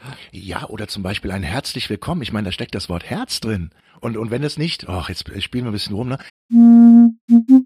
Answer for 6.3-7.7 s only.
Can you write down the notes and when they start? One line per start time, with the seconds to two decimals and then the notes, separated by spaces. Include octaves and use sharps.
6.51 A#3
7.29 A#3
7.49 C4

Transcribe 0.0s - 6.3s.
Ja, oder zum Beispiel ein herzlich willkommen. Ich meine, da steckt das Wort Herz drin. Und, und wenn es nicht, ach, jetzt spielen wir ein bisschen rum, ne?